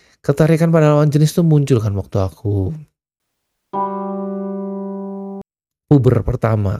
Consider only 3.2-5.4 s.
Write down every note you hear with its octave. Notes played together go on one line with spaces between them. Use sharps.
G3 F#4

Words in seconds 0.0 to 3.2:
ketertarikan pada lawan jenis itu muncul kan waktu aku